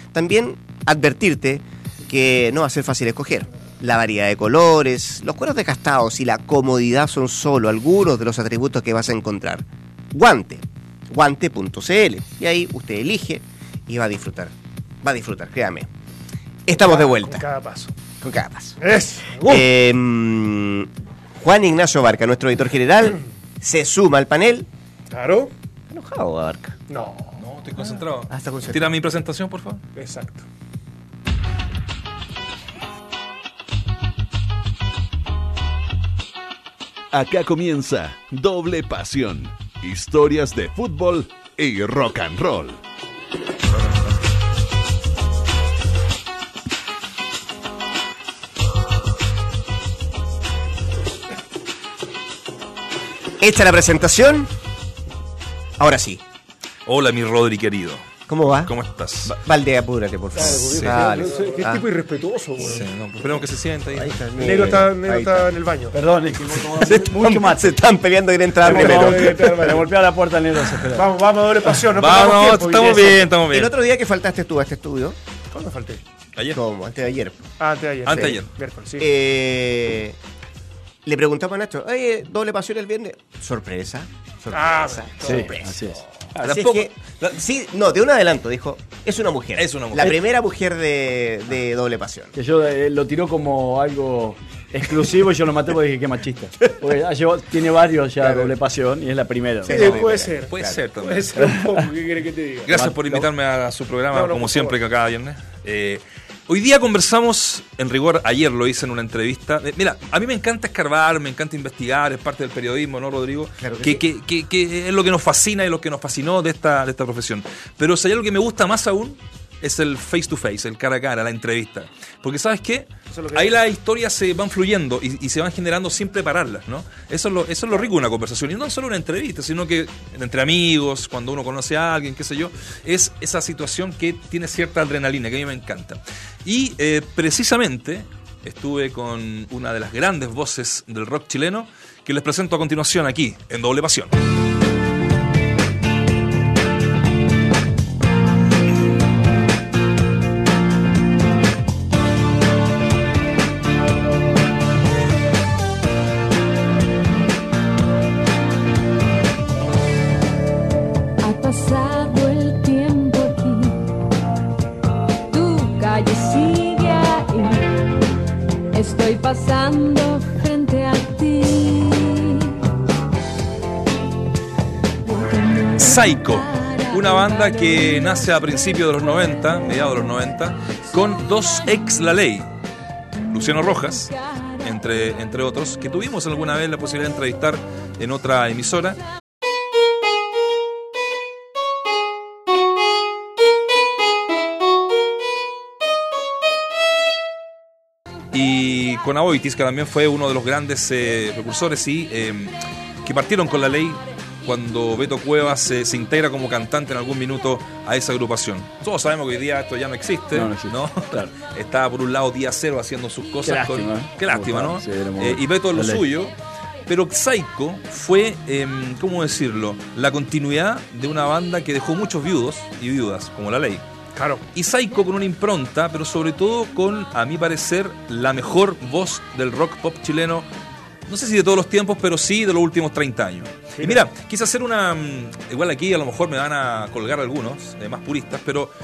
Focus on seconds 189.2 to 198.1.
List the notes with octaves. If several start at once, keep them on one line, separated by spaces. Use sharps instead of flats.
B4
A#4
G#4
A#4
B4
C#5
G#4
F#4
G#4
A#4
B4
G#4
E4
F#4
A#4
B4
D#5
C#5
D#5
E5